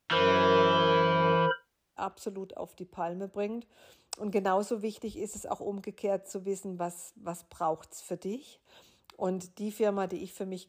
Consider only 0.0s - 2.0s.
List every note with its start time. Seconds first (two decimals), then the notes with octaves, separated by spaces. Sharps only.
0.11 F#2 E3 A#4 C5 B5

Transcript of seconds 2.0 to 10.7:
absolut auf die Palme bringt. Und genauso wichtig ist es auch umgekehrt zu wissen, was, was braucht's für dich. Und die Firma, die ich für mich